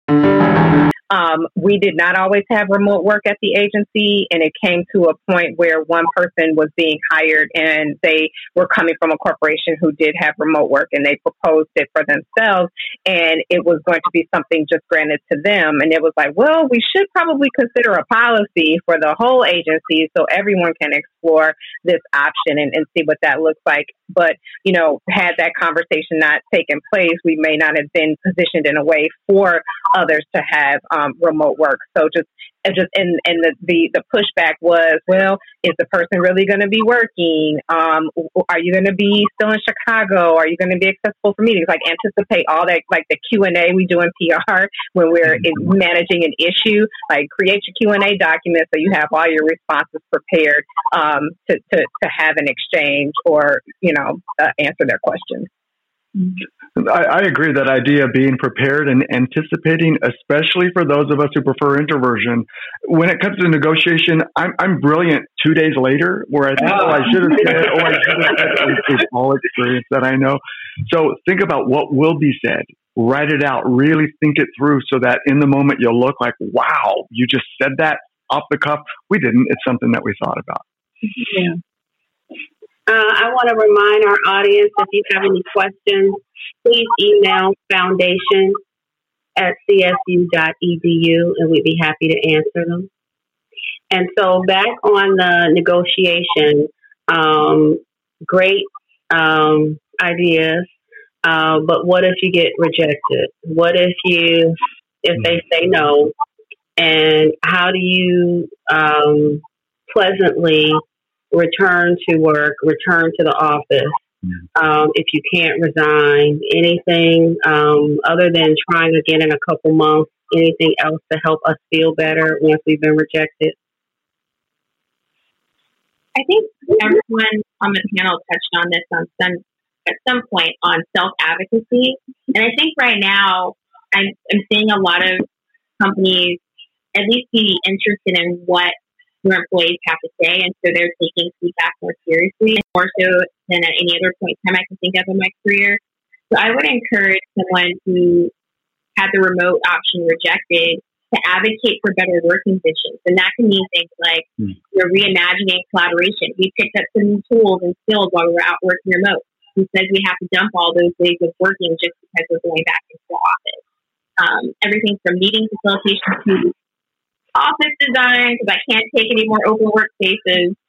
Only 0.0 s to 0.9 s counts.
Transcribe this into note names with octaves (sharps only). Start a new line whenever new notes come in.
D3
G3
E1
E2
D3